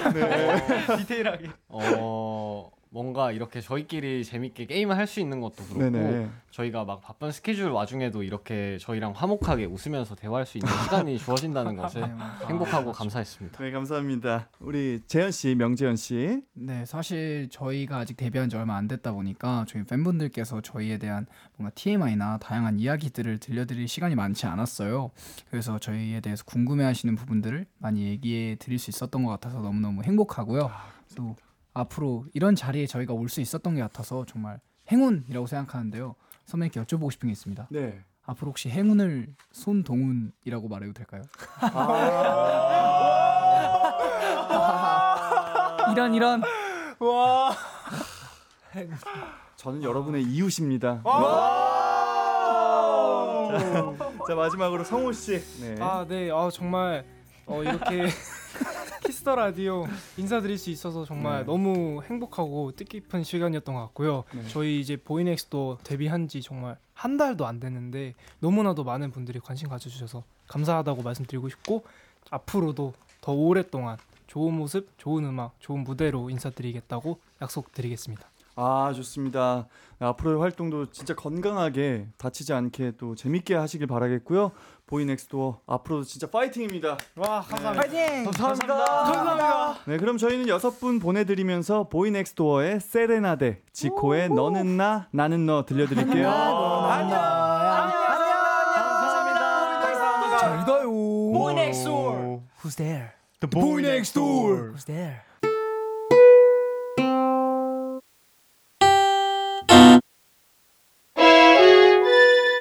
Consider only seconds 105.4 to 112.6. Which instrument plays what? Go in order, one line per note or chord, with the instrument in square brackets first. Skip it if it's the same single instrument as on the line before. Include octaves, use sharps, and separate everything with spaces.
[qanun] A4
B4
C4
[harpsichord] G4
B2 D#4 F4 A4
[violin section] E4 B4 C#5 E5 F5
F#4 G#4
B4 A6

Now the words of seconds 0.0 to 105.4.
네. 디테일하게. 어, 뭔가 이렇게 저희끼리 재밌게 게임을 할 수 있는 것도 그렇고 네네. 저희가 막 바쁜 스케줄 와중에도 이렇게 저희랑 화목하게 웃으면서 대화할 수 있는 시간이 주어진다는 것에 행복하고 감사했습니다. 네, 감사합니다. 우리 재현 씨, 명재현 씨. 네, 사실 저희가 아직 데뷔한 지 얼마 안 됐다 보니까 저희 팬분들께서 저희에 대한 뭔가 TMI나 다양한 이야기들을 들려드릴 시간이 많지 않았어요. 그래서 저희에 대해서 궁금해하시는 부분들을 많이 얘기해 드릴 수 있었던 것 같아서 너무너무 행복하고요. 또 앞으로 이런 자리에 저희가 올 수 있었던 게 같아서 정말 행운이라고 생각하는데요. 선배님께 여쭤보고 싶은 게 있습니다. 네. 앞으로 혹시 행운을 손동훈이라고 말해도 될까요? 이런 이런 저는 여러분의 이웃입니다. 자, 자, 마지막으로 성호 씨. 네. 아, 네. 아, 정말 어, 이렇게 키스터 라디오 인사드릴 수 있어서 정말 네. 너무 행복하고 뜻깊은 시간이었던 것 같고요. 네. 저희 이제 보이넥스트도어 데뷔한 지 정말 한 달도 안 됐는데 너무나도 많은 분들이 관심 가져주셔서 감사하다고 말씀드리고 싶고 앞으로도 더 오랫동안 좋은 모습, 좋은 음악, 좋은 무대로 인사드리겠다고 약속드리겠습니다. 아, 좋습니다. 네, 앞으로의 활동도 진짜 건강하게 다치지 않게 또 재밌게 하시길 바라겠고요. 보이넥스도어 앞으로도 진짜 파이팅입니다. 와, 감사합니다. 파이팅! 감사합니다. 감사합니다. 네, 그럼 저희는 여섯 분 보내드리면서 보이넥스도어의 세레나데, 지코의 너는 나, 나는 너 들려드릴게요. 잘 가요. Boy next door. Who's there? The boy next door. Who's there?